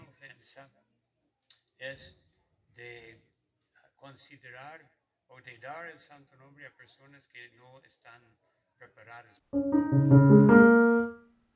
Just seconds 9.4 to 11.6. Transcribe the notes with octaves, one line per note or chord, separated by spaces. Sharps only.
C#4
D#4
C#3
C#3
G#3
A#3